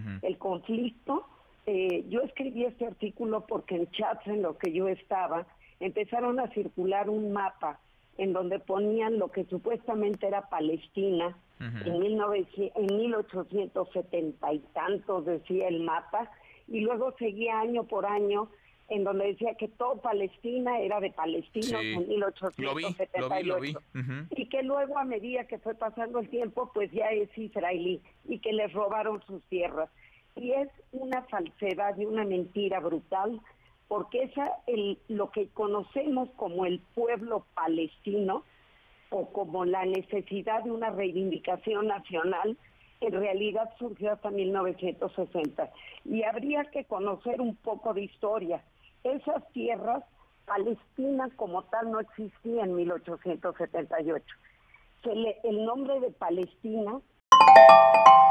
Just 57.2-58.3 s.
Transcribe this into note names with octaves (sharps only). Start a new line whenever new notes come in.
C6
A5
G5
E5 A5
A5 D6
A5
G5 C6